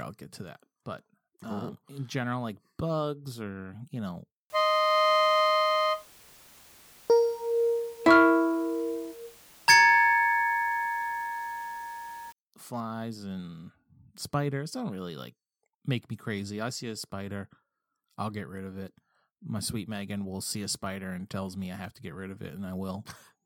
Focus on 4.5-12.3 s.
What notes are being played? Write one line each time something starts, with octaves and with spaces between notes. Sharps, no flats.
D#5 C6
A#4
E4 E5 C#6 F6
A#5 G#6 A6 C#7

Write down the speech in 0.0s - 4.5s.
I'll get to that. But um, in general like bugs or, you know,